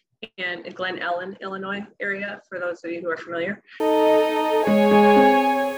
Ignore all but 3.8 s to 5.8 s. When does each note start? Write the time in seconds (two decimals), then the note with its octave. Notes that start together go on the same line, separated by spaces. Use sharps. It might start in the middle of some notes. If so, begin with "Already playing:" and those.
Already playing: D#4 A4 D#5
4.66 G#3 G#4 C#5 G#5
4.91 G#3
5.16 C4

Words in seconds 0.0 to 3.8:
and Glen Ellyn, Illinois area, for those of you who are familiar.